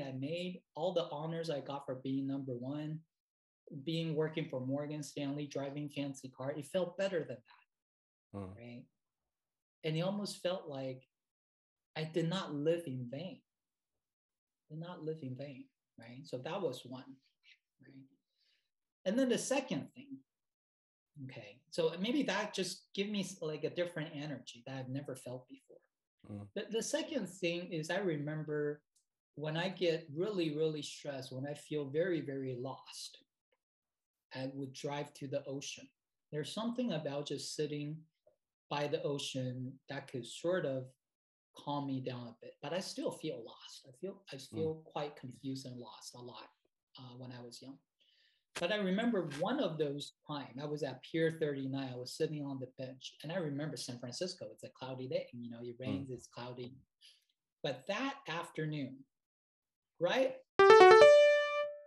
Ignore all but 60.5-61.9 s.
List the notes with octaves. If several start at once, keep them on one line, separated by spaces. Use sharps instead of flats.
G4
A4
F#4
A4
D5